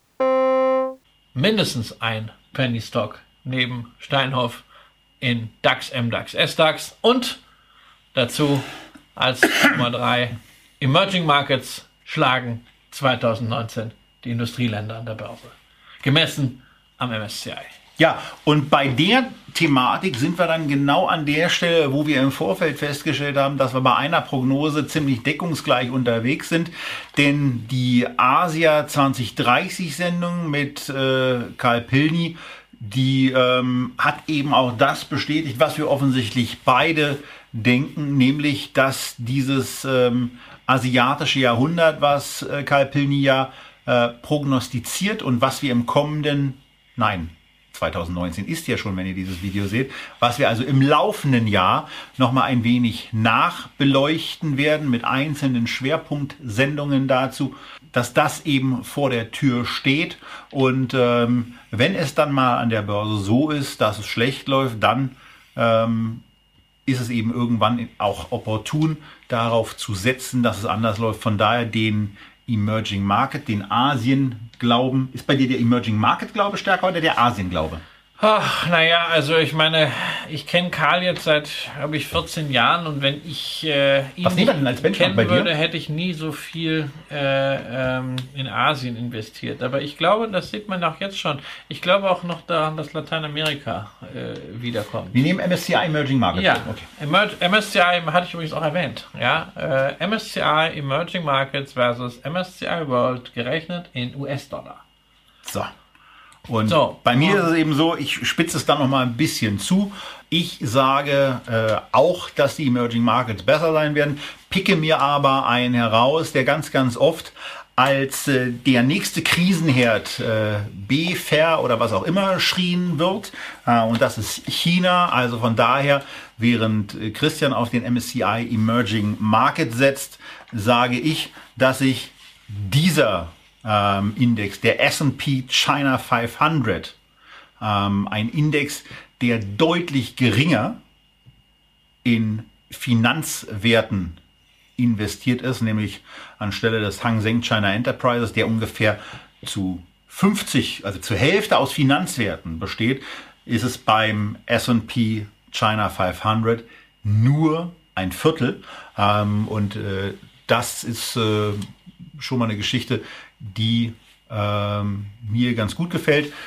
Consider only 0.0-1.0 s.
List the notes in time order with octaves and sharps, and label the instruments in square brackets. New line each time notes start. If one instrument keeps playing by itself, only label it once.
[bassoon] C4